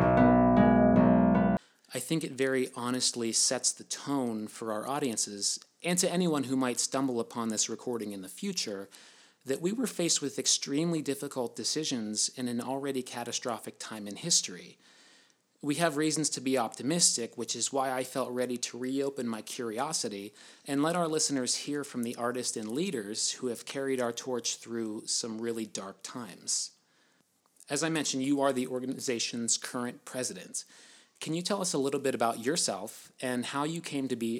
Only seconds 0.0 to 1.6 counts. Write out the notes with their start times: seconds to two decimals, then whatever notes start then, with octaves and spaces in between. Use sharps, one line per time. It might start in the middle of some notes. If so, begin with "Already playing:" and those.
Already playing: B1
0.17 B3
0.57 G#3
0.96 B1
1.35 B3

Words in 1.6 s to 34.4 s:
I think it very honestly sets the tone for our audiences and to anyone who might stumble upon this recording in the future that we were faced with extremely difficult decisions in an already catastrophic time in history we have reasons to be optimistic, which is why I felt ready to reopen my curiosity and let our listeners hear from the artists and leaders who have carried our torch through some really dark times. As I mentioned, you are the organization's current president. Can you tell us a little bit about yourself and how you came to be